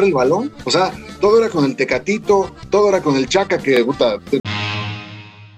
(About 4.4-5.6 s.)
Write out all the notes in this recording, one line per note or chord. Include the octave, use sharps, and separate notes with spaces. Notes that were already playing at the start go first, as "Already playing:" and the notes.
G#2